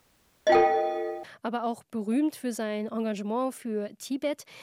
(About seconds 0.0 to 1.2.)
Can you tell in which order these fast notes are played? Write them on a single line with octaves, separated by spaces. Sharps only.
D#5 F4 G5 A4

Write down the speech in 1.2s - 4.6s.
aber auch berühmt für sein Engagement für Tibet.